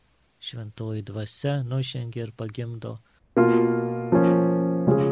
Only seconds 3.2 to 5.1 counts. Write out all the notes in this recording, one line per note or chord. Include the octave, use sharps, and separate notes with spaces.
B2 A#3 F4
F3 A#3 C#4
C#3 G#3 C#4 F4 G#4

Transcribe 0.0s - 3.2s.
Šventoji dvasia nužengia ir pagimdo